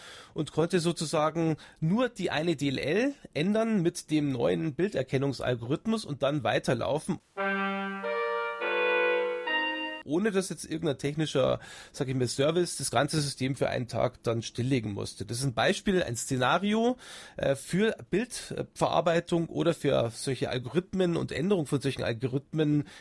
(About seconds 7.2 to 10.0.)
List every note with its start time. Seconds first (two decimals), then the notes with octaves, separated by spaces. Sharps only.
7.37 G3
8.04 A#4 D5
8.61 G3 F4 A4 B4 C#5
9.47 C4 D#4 A#5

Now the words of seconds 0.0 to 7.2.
und konnte sozusagen nur die eine DLL ändern mit dem neuen Bilderkennungsalgorithmus und dann weiterlaufen,